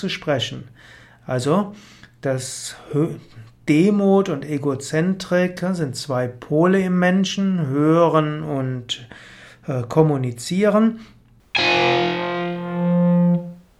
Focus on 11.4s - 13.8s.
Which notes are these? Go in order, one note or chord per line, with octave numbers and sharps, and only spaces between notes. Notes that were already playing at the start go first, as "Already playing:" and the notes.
F3 G#5